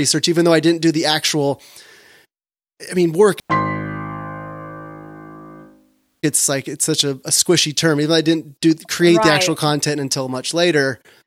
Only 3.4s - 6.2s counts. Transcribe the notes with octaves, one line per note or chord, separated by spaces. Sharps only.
G#1 C6 B6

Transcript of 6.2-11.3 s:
It's like it's such a, a squishy term. Even though I didn't do create right. the actual content until much later.